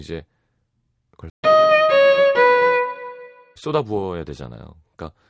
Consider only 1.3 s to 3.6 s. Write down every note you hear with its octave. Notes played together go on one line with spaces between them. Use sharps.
D#5
C#5
B4